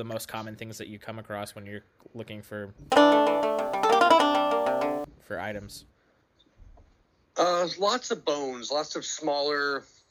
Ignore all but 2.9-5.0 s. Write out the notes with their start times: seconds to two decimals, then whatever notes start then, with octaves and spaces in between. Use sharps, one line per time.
2.92 C4
2.96 E3 D4
3.12 A3
3.27 E3
3.43 A3
3.59 C3
3.73 G3
3.83 A4
3.89 A#3 G4
4.01 C3 F4
4.10 E4
4.19 C3 D4
4.35 G3
4.51 A#3
4.66 C3
4.81 D3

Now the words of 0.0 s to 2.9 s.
most common things that you come across when you're looking for